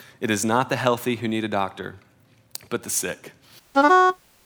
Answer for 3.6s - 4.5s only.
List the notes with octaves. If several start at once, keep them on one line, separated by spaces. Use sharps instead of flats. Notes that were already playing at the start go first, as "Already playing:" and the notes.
C#4
D4
F#4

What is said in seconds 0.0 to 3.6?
It is not the healthy who need a doctor, but the sick.